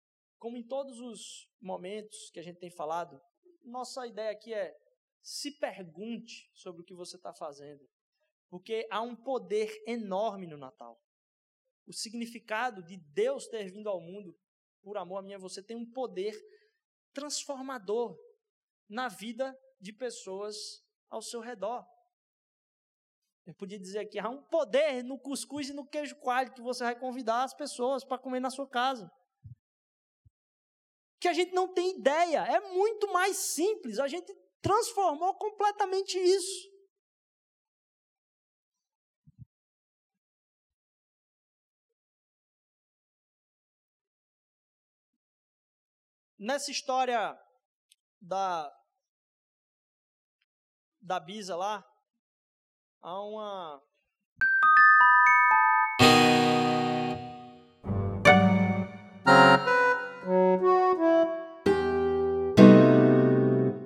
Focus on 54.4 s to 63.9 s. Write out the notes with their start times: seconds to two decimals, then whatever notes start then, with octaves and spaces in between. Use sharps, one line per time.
54.41 G6
54.63 D#6
54.77 A6
55.01 B5
55.27 C#7
55.51 A5
56.00 B2 D#3 B3 D#4 G#4
57.83 F1 G2
58.25 G#2 F#3 G3 D5 F#5
59.27 C#3 F#3 C4 A#5 F6
59.66 B4
60.24 F#3
60.61 F#4
60.97 E4
61.66 E2 G4
62.57 C3 G3 A3 B3 D#4 F#4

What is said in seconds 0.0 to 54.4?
como em todos os momentos que a gente tem falado, nossa ideia aqui é se pergunte sobre o que você está fazendo. Porque há um poder enorme no Natal o significado de Deus ter vindo ao mundo por amor a mim e a você tem um poder transformador na vida de pessoas ao seu redor. Eu podia dizer que há um poder no cuscuz e no queijo coalho que você vai convidar as pessoas para comer na sua casa. Que a gente não tem ideia, é muito mais simples. A gente transformou completamente isso. Nessa história da, da Bisa lá, há uma,